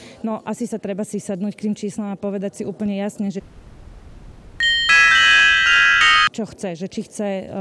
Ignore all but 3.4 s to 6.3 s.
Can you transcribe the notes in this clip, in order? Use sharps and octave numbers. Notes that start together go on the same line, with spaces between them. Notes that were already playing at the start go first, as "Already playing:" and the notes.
A#6 G7
E6 G#6 B6 D#7 E7
G6 F#7
F6 F7
D#6 A#6 C#7 F7 G7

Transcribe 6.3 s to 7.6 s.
čo chce. Že či chce e,